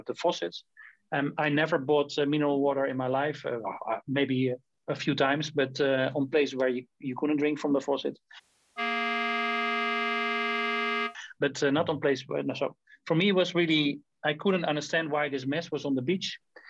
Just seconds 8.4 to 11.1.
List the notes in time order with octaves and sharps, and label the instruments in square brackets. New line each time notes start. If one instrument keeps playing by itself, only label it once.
[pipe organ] A#3 G#4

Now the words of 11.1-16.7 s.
but not on places where. No, so for me, it was really I couldn't understand why this mess was on the beach.